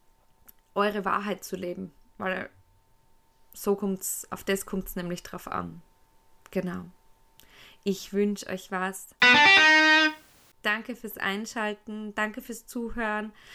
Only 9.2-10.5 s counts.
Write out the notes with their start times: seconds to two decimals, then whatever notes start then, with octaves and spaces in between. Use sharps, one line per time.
9.23 B3
9.34 D4
9.46 G4
9.57 D#4